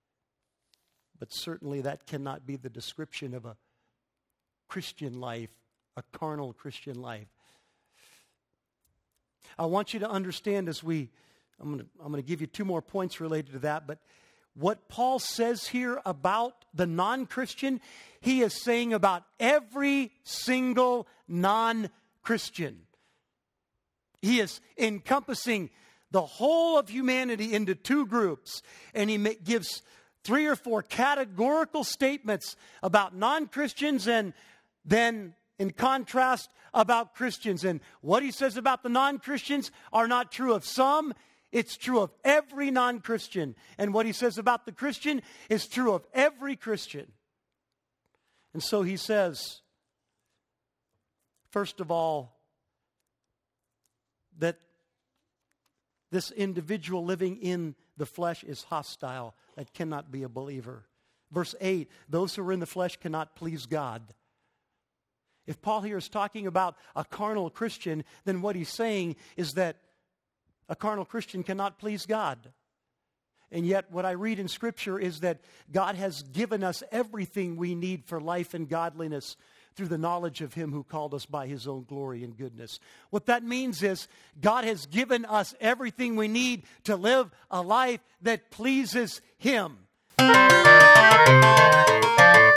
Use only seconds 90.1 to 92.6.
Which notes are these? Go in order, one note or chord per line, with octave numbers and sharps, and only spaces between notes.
C4
A#4
G3 C5
F4
D#3 D5
D#4
A3
G4
D#3 A4
A#4
C3 C5
A3
D#3
D#4
A2
A#3
F3 D5
A2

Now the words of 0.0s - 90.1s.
but certainly that cannot be the description of a Christian life, a carnal Christian life. I want you to understand as we, I'm going I'm going to give you two more points related to that, but what Paul says here about the non Christian, he is saying about every single non Christian. He is encompassing the whole of humanity into two groups, and he gives three or four categorical statements about non Christians and then in contrast about Christians. And what he says about the non Christians are not true of some it's true of every non Christian. And what he says about the Christian is true of every Christian. And so he says, first of all, that this individual living in the flesh is hostile, that cannot be a believer. Verse 8 those who are in the flesh cannot please God. If Paul here is talking about a carnal Christian, then what he's saying is that a carnal Christian cannot please God. And yet, what I read in Scripture is that God has given us everything we need for life and godliness through the knowledge of Him who called us by His own glory and goodness. What that means is God has given us everything we need to live a life that pleases Him.